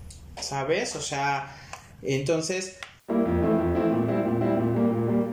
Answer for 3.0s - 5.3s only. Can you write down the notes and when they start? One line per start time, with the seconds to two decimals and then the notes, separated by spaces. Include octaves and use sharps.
3.08 G3 A#3 E4
3.26 F2
3.42 E3 A3 C4 E4
3.58 F2
3.75 E3 A3 C4 E4
3.92 A#2
4.08 G3 C4 E4
4.25 A#2
4.41 G3 C4 E4
4.57 A#2
4.74 G3 A#3
4.91 A#2
5.07 G3 A#3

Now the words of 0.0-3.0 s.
¿Sabes? O sea entonces,